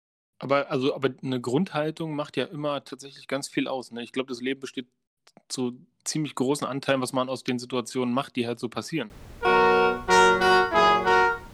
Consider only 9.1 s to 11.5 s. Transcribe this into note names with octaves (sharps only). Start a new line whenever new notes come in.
B2 F#3 F#4 A#4
A#2 F#3 F#4 A#4
F#4 A#4
A#2 F#3 E4 G#4
F#4 A#4